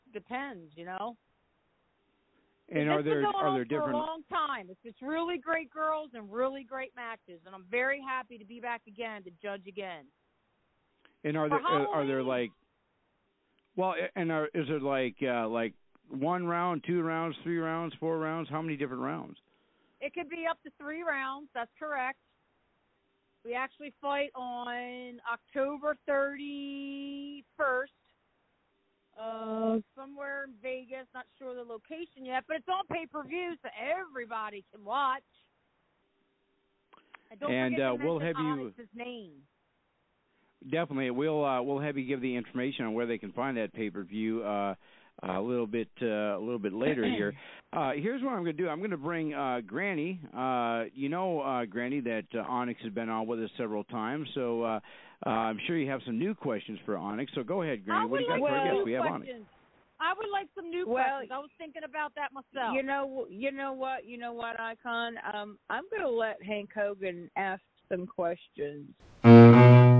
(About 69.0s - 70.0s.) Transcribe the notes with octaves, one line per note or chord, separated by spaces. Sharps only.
A#2
B2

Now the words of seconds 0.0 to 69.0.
Depends, you know. And are there are there different? a long time. It's just really great girls and really great matches, and I'm very happy to be back again to judge again. And are For there uh, are there like? Well, and are is it like uh, like one round, two rounds, three rounds, four rounds? How many different rounds? It could be up to three rounds. That's correct. We actually fight on October 31st, uh, somewhere in Vegas. Not sure the location yet, but it's on pay-per-view, so everybody can watch. And don't And, uh, we'll have you-. Definitely, we'll uh, we'll have you give the information on where they can find that pay per view uh, a little bit uh, a little bit later here. Uh, here's what I'm going to do. I'm going to bring uh, Granny. Uh, you know, uh, Granny, that uh, Onyx has been on with us several times, so uh, uh, I'm sure you have some new questions for Onyx. So go ahead, Granny. What do you got would for like our guest? We have Onyx. questions. I would like some new Well, questions. I was thinking about that myself. You know, you know what, you know what, Icon. Um, I'm going to let Hank Hogan ask some questions.